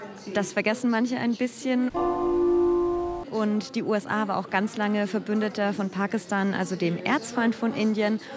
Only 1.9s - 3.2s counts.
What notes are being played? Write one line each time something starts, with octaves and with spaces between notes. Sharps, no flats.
B3 D4 F4